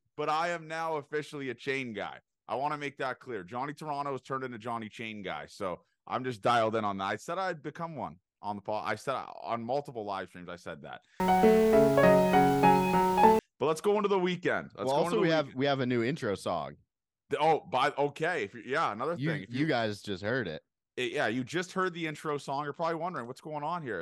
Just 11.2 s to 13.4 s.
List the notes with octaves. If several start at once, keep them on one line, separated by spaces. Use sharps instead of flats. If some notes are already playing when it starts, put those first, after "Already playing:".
Already playing: F#3
F#5
A3
C#3 E5
C#5
F#3 D#5
C#3 F#5
F#3 G#5
F#3
G#5
A3 A5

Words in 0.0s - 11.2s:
But I am now officially a chain guy. I want to make that clear. Johnny Toronto has turned into Johnny Chain guy. So I'm just dialed in on that. I said I'd become one on the pod. I said on multiple live streams. I said that.